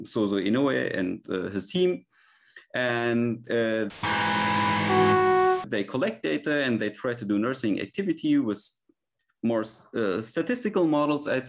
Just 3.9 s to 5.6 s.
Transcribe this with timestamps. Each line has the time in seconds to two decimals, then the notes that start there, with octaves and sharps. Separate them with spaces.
4.03 G#2 E3
4.89 F#4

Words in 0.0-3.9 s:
Sozo Inoue and uh, his team. And uh,